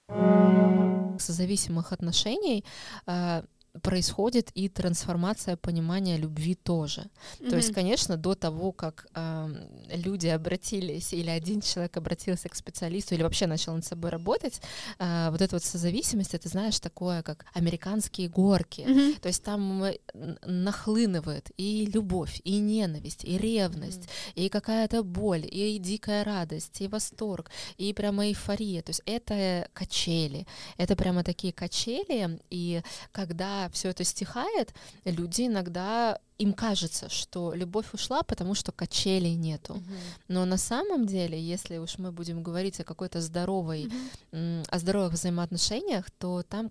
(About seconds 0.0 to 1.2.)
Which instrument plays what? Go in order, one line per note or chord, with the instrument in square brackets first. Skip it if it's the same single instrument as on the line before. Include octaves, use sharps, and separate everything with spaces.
[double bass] F#3 G#3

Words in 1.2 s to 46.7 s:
созависимых отношений а, происходит и трансформация понимания любви тоже. То есть, конечно, до того, как эм, люди обратились, или один человек обратился к специалисту, или вообще начал над собой работать, э, вот эта вот созависимость, это, знаешь, такое, как американские горки. Мгм. То есть там э, нахлынывает и любовь, и ненависть, и ревность, и какая-то боль, и дикая радость, и восторг, и прямо эйфория. То есть это качели, это прямо такие качели, и когда все это стихает, люди иногда им кажется, что любовь ушла, потому что качелей нету. Мгм. Но на самом деле, если уж мы будем говорить о какой-то здоровой, м, о здоровых взаимоотношениях, то там